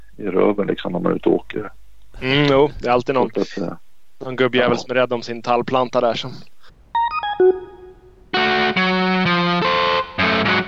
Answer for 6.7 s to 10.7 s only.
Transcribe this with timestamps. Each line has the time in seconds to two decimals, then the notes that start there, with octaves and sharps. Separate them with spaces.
6.95 A#5
7.11 D#6
7.23 G#5
7.40 F#4
8.34 A3 F#4
8.77 F#3
9.26 F3
9.62 A4 C5
10.19 F#2 A3
10.45 G#2 F#3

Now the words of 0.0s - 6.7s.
i röven liksom när man är ute och åker. Mm, jo, det är alltid någon, att, eh, någon gubbjävel Ja. som är rädd om sin tallplanta där som